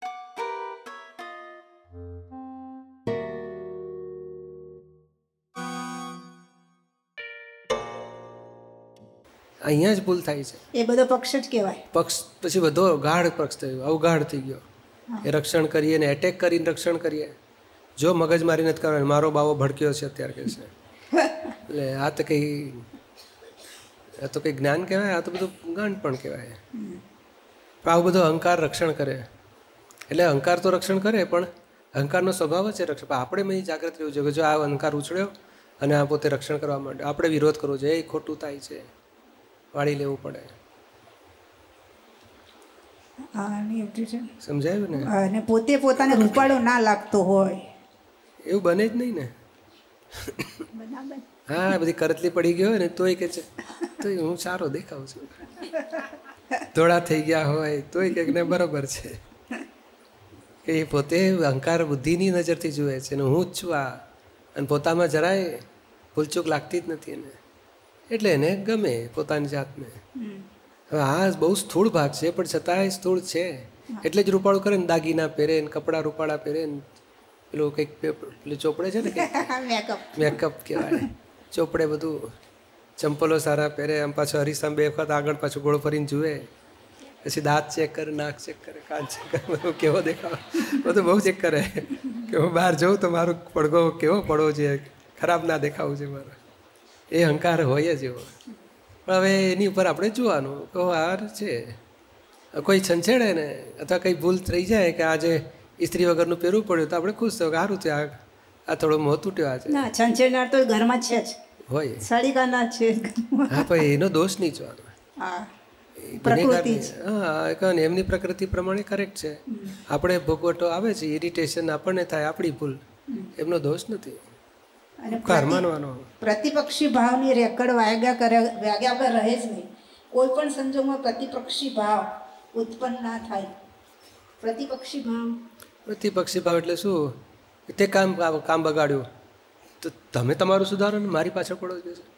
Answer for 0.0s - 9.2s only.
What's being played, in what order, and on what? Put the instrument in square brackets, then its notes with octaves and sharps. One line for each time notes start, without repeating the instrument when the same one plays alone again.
[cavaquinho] F#5 D6
E4 G4 A#4 B4
C#5 E5
F4 D#5
[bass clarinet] F2
C4
[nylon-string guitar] D#2 G3 F#4 A#4 D5 E5
[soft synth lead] F3 [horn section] B3 [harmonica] G5 C#6 D#6
[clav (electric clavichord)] A#4 D5
[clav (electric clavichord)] A#1 A#2 F#4 [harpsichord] A4 C5 D5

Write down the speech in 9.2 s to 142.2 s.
અહીંયા જ ભૂલ થાય છે. એ બધો પક્ષ જ કહેવાય. પક્ષ પછી બધો ગાઢ પક્ષ થયો. અવગાઢ થઈ ગયો. એ રક્ષણ કરીએ ને એટેક કરીને રક્ષણ કરીએ. જો મગજમારી નથી કરવાની, મારો બાવો ભડક્યો છે અત્યારે કે છે. એટલે આ તો કંઈ, આ તો કંઈ જ્ઞાન કહેવાય, આ તો બધું ગાંડ પણ કહેવાય. પણ આવું બધો અહંકાર રક્ષણ કરે. એટલે અહંકાર તો રક્ષણ કરે, પણ અહંકારનો સ્વભાવ જ છે રક્ષણ, પણ આપણે મેં જાગૃત રહેવું જોઈએ કે જો આ અહંકાર ઉછળ્યો, અને આ પોતે રક્ષણ કરવા માટે આપણે વિરોધ કરવો જોઈએ, એ ખોટું થાય છે. વાળી લેવું પડે. સમજાયું ને? અને પોતે પોતાને રૂપાળો ના લાગતો હોય. એવું બને જ નહીં ને? હા બધી કરતલી પડી ગઈ હોય ને તોય કે છે. તોય હું સારો દેખાઉં છું. ધોળા થઈ ગયા હોય તોય કે ને બરોબર છે. કે એ પોતે અહંકાર બુદ્ધિની નજરથી જુએ છે ને હું જ છું આ. અને પોતામાં જરાય ભૂલચૂક લાગતી જ નથી એને. એટલે એને ગમે પોતાની જાતને. હવે આ બહુ સ્થૂળ ભાગ છે પણ છતાંય સ્થૂળ છે. એટલે જ રૂપાળું કરે ને દાગીના પહેરે ને કપડાં રૂપાળા પહેરે ને પેલું કંઈક પેલું ચોપડે છે ને મેકઅપ મેકઅપ કહેવાય. ચોપડે બધું ચંપલો સારા પહેરે આમ પાછો હરીસામ બે વખત આગળ પાછું ગોળ ફરીને જુએ. પછી દાંત ચેક કરે નાક ચેક કરે કાન ચેક કરે બધું કેવો દેખાવ? બધું બહુ ચેક કરે. કે હું બહાર જઉં તો મારો પડઘો કેવો પડવો છે? ખરાબ ના દેખાવું છે મારો. એ અહંકાર હોય જ એવો. પણ હવે એની ઉપર આપણે જોવાનું કે હાર છે. કોઈ છંછેડે ને અથવા કંઈ ભૂલ થઈ જાય કે આજે ઇસ્ત્રી વગરનું પહેરવું પડ્યું તો આપણે ખુશ થયો કે સારું થયું આ આ થોડો મોં તૂટ્યો આજે. ના છંછેડનાર તો ઘરમાં છે જ. હોય. સળીકાના છે હા પણ એનો દોષ નહીં જોવાનો. હા કહે એમની પ્રકૃતિ પ્રમાણે કરેક્ટ છે. આપણે ભોગવટો આવે છે ઇરિટેશન આપણને થાય આપણી ભૂલ. એમનો દોષ નથી. અને પ્રતિપક્ષી ભાવની રેકડ વાગ્યા કરે વાગ્યા વગર રહે જ નહીં. કોઈ પણ સંજોગમાં પ્રતિપક્ષી ભાવ ઉત્પન્ન ના થાય. પ્રતિપક્ષી ભાવ. પ્રતિપક્ષી ભાવ એટલે શું? તે કામ કામ બગાડ્યું. તો તમે તમારું સુધારો ને મારી પાછળ પડો જ